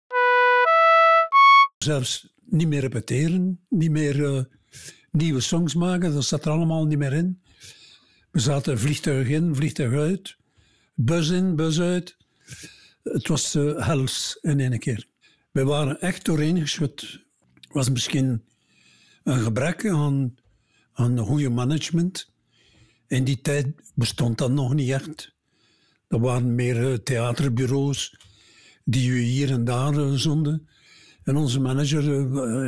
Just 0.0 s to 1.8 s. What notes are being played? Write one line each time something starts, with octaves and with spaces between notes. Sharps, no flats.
B4
E5
C#6